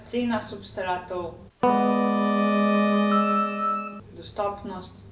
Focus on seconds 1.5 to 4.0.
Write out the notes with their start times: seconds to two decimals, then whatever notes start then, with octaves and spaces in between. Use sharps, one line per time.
1.63 G#3 B3 D5 D#5
3.11 E6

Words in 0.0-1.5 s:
cena substratov,